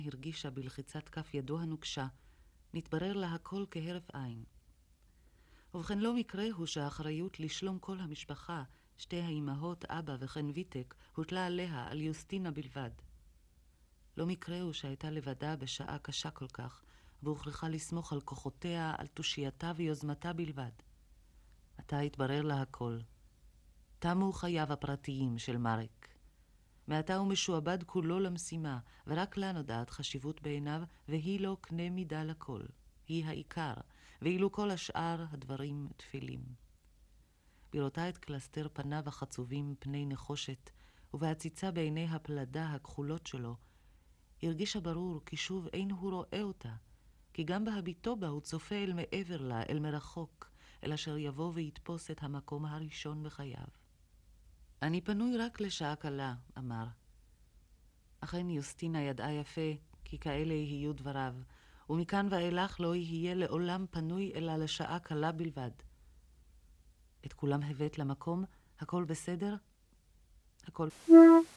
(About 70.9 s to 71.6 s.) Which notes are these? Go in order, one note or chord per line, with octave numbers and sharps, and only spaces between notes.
E4